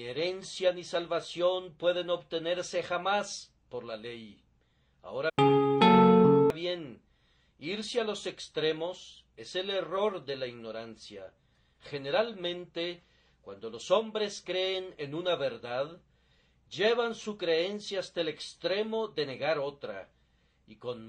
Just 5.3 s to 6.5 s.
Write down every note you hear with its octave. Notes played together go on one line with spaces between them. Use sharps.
C#3 G#4
F#3 A#3 A4
C#3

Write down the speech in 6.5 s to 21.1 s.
bien, irse a los extremos es el error de la ignorancia. Generalmente cuando los hombres creen en una verdad, llevan su creencia hasta el extremo de negar otra, y con